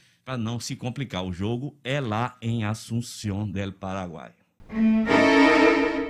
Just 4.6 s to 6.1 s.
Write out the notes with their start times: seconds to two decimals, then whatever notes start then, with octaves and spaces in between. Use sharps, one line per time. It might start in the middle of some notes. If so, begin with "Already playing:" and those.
4.72 A3
5.08 C#4 D#4 E4 A4 A#4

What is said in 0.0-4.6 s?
para não se complicar. O jogo é lá em Assunción del Paraguai.